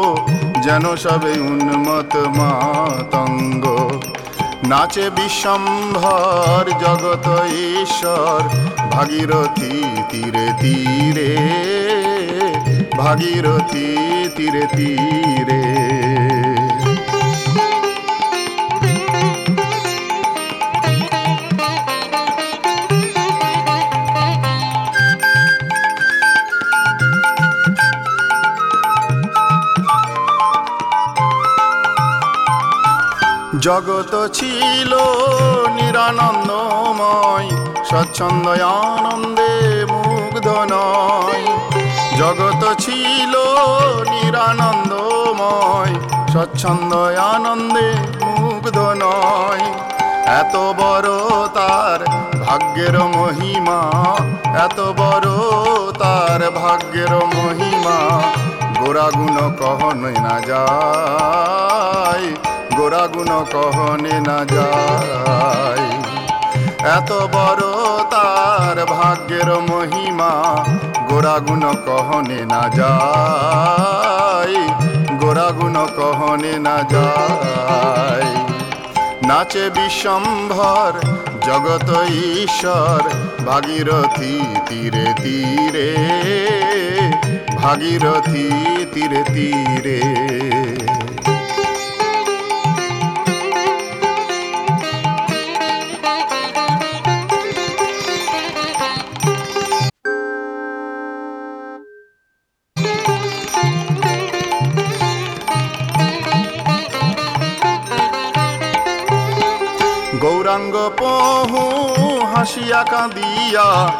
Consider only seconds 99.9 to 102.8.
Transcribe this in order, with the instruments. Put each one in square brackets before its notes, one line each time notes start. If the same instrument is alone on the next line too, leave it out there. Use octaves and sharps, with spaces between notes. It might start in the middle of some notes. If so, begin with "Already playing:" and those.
[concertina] C4 [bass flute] D4 [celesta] G#4 [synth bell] G6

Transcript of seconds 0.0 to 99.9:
যেন সবে উন্মত মাতঙ্গ নাচে বিশ্বম্ভর জগত ঈশ্বর, ভাগীরথী তীরে তীরে, ভাগীরথী তীরে তীরে। জগত ছিল নিরানন্দময় স্বচ্ছন্দ আনন্দে মুগ্ধ নয় জগত ছিল নিরানন্দময় স্বচ্ছন্দ আনন্দে মুগ্ধ নয় এত বড় তার ভাগ্যের মহিমা, এত বড় তার ভাগ্যের মহিমা, গোরাগুণ কহনই না যায়। গোরাগুণ কহনে না যায়। এত বড় তার ভাগ্যের মহিমা গোরা গুণ কহনে না যায়। গোরা গুণ কহনে না যায়। নাচে বিশ্বম্ভর জগত ঈশ্বর ভাগীরথী তীরে তীরে, ভাগীরথী তীরে তীরে।